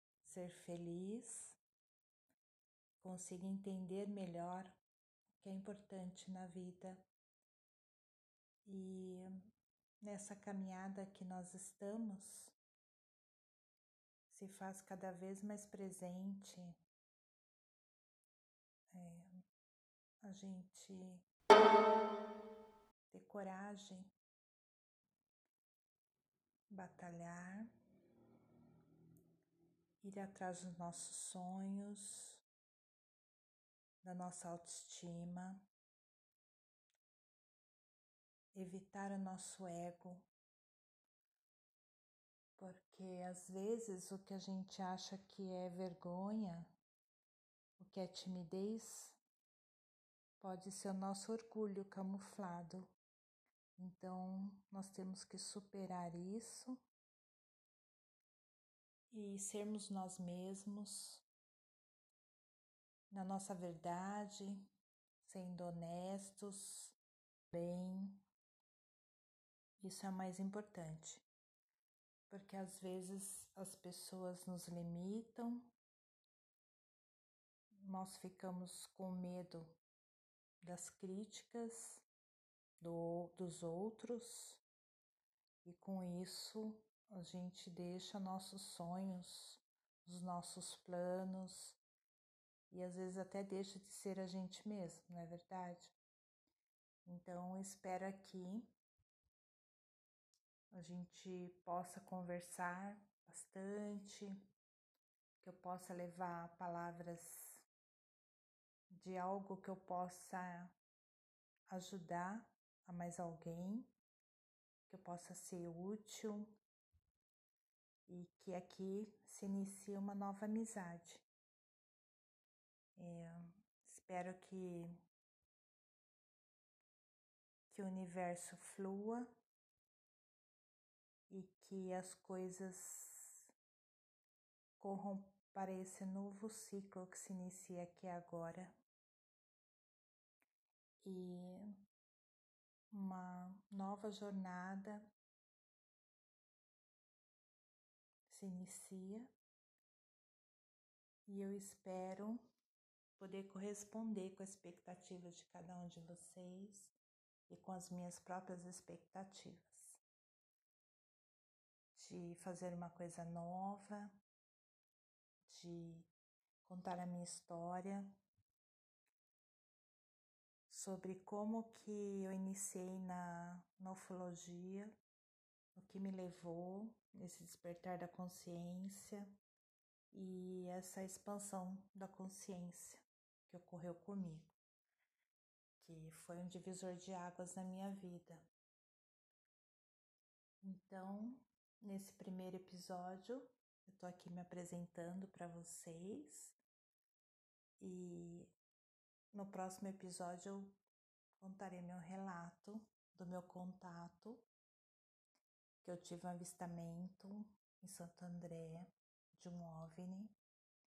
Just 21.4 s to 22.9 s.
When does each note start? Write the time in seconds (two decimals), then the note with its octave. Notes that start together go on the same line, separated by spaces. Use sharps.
21.50 G#3 A3 A4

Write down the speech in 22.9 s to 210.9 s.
ter coragem, batalhar, ir atrás dos nossos sonhos, da nossa autoestima, evitar o nosso ego porque às vezes o que a gente acha que é vergonha, o que é timidez, pode ser o nosso orgulho camuflado. Então, nós temos que superar isso e sermos nós mesmos, na nossa verdade, sendo honestos, bem. Isso é o mais importante porque às vezes as pessoas nos limitam, nós ficamos com medo das críticas do, dos outros e com isso a gente deixa nossos sonhos, os nossos planos e às vezes até deixa de ser a gente mesmo, não é verdade? Então, espero aqui a gente possa conversar bastante, que eu possa levar palavras de algo que eu possa ajudar a mais alguém, que eu possa ser útil e que aqui se inicie uma nova amizade. É, espero que, que o universo flua e que as coisas corram para esse novo ciclo que se inicia aqui agora. E uma nova jornada se inicia e eu espero poder corresponder com a expectativa de cada um de vocês e com as minhas próprias expectativas de fazer uma coisa nova, de contar a minha história, sobre como que eu iniciei na, na ufologia, o que me levou nesse despertar da consciência e essa expansão da consciência que ocorreu comigo, que foi um divisor de águas na minha vida. Então, Nesse primeiro episódio, eu tô aqui me apresentando para vocês e no próximo episódio eu contarei meu relato do meu contato que eu tive um avistamento em Santo André de um OVNI